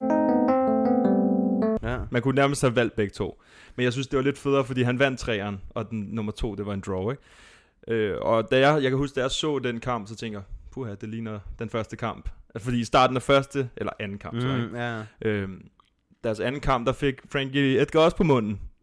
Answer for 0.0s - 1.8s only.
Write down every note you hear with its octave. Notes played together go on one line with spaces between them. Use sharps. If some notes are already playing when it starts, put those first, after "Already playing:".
Already playing: A3 C4
D#4
B3
C4
A3
B3
G3
A3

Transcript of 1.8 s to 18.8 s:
Ja. Man kunne nærmest have valgt begge to. Men jeg synes, det var lidt federe, fordi han vandt træeren, og den nummer to, det var en draw, ikke? Øh, og da jeg, jeg kan huske, da jeg så den kamp, så tænker jeg, puha, det ligner den første kamp. Fordi i starten af første, eller anden kamp, så, ikke? Mm, ja. Øhm, deres anden kamp, der fik Frankie Edgar også på munden.